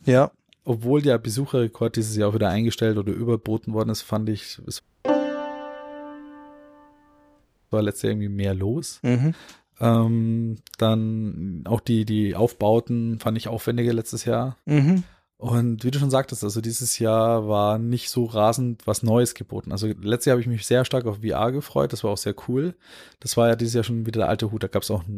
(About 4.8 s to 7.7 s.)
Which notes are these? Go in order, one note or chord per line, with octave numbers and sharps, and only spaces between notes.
C4 D4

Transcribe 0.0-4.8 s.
Ja. Obwohl der Besucherrekord dieses Jahr auch wieder eingestellt oder überboten worden ist, fand ich, es